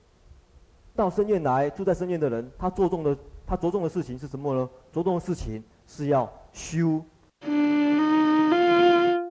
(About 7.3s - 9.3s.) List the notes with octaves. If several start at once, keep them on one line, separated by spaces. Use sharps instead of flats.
D4
D#4
F4